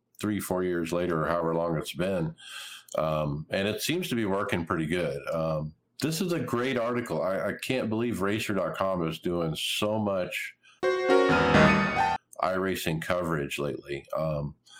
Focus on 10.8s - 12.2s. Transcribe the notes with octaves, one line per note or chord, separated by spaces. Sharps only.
F#4 C5
C#4 F#4 A#4
G#1 E2 B3 F6 D#7
A1 D#2 A2 D#3 G3 D#5
D#6 A6 C#7 D#7
F#5 G5 A5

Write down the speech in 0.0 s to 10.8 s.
three, four years later, or however long it's been. Um, and it seems to be working pretty good. Um, this is a great article. I, I can't believe racer.com is doing so much